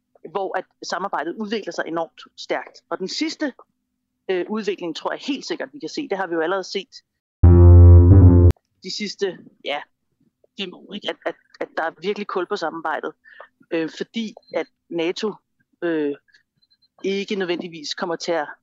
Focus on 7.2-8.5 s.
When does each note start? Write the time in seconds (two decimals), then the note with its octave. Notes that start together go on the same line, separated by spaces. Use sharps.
7.43 F2
8.11 G2
8.21 F2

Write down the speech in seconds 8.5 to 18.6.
de sidste, ja, fem år, ikke? At, at, at der er virkelig kul på samarbejdet. Øh, fordi at NATO øh, ikke nødvendigvis kommer til at,